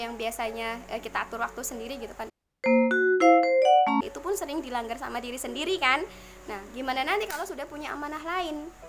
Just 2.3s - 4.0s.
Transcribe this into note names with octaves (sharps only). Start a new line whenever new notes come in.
A#3 C5
F#4
E4 C5 F5
C5
D5 F#5
A3 C#4 A#5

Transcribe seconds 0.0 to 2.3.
yang biasanya eh, kita atur waktu sendiri gitu kan.